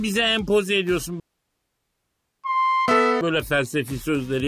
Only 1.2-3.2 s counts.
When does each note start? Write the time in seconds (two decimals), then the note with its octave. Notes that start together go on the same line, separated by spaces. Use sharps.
2.46 C6
2.88 B3 A4 E5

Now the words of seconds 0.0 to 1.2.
bize empoze ediyorsun